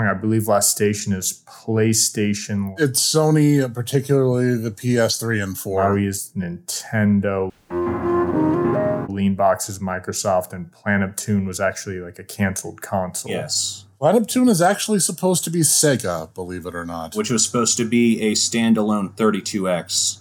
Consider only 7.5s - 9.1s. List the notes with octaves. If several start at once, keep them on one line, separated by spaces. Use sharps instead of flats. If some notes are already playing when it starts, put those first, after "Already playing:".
F2 F4
F#2 A#2
F#2 F4
F2
F4
C3 D#3 D#4
F4
A#2 C#3
D#5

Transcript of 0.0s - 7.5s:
I believe Lastation is PlayStation. It's Sony, particularly the PS3 and 4. Lowee is Nintendo.